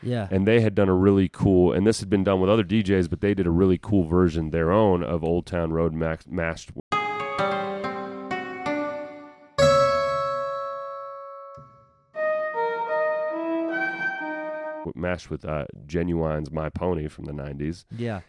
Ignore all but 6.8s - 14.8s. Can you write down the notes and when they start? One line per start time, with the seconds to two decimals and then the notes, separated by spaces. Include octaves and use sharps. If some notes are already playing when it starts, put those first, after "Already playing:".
6.92 G#4
7.20 C#5
7.38 G3
7.51 C5
7.84 C4
8.31 F#4
8.66 D4
9.59 C#5 E5
12.16 D#5
12.55 A#4
12.89 D#5
13.33 E4
13.70 G5
14.19 D#4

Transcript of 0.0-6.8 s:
Yeah. and they had done a really cool and this had been done with other DJs but they did a really cool version their own of Old Town Road max, mashed